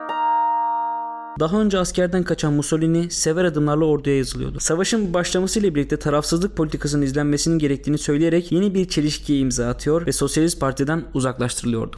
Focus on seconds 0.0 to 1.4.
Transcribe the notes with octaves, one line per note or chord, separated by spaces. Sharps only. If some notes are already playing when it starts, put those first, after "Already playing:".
Already playing: A#3 D#4
A#5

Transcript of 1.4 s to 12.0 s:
Daha önce askerden kaçan Mussolini sever adımlarla orduya yazılıyordu. Savaşın başlamasıyla birlikte tarafsızlık politikasının izlenmesinin gerektiğini söyleyerek yeni bir çelişkiye imza atıyor ve Sosyalist Parti'den uzaklaştırılıyordu.